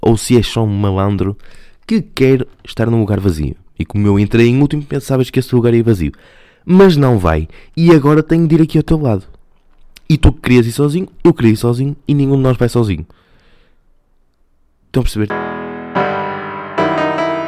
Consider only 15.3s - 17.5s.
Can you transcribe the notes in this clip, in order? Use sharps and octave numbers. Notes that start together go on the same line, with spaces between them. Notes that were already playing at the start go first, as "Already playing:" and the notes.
Already playing: E2 B2 G#3
G#1 G2 D3 G3
F#2 D#3 G3 E4
D#4
E4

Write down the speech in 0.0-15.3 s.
ou se és só um malandro que quer estar num lugar vazio. E como eu entrei em último, pensavas que esse lugar ia vazio. Mas não vai. E agora tenho de ir aqui ao teu lado. E tu querias ir sozinho, eu queria ir sozinho e nenhum de nós vai sozinho. Estão a perceber?